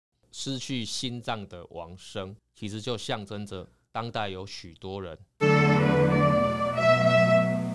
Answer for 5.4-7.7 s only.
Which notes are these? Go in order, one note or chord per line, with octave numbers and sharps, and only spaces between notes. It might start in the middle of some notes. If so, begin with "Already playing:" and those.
Already playing: E2 D3 F#3 A3 A4
B4
D5
B2 F#3 A3
E5
E5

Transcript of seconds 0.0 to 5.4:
失去心脏的王生，其实就象征着当代有许多人